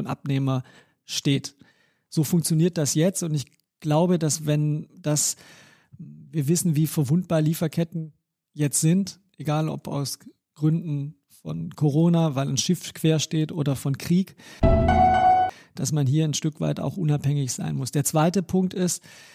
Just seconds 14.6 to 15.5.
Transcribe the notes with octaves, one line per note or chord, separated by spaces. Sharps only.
E1 E2 B2 A3 E5
F#5
F#5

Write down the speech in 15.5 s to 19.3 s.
dass man hier ein Stück weit auch unabhängig sein muss. Der zweite Punkt ist,